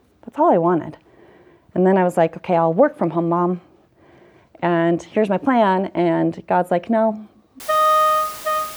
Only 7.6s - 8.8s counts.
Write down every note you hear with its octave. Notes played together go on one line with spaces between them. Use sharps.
D#5
D#5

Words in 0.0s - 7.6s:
That's all I wanted. And then I was like, okay, I'll work from home, mom. And here's my plan. And God's like, no,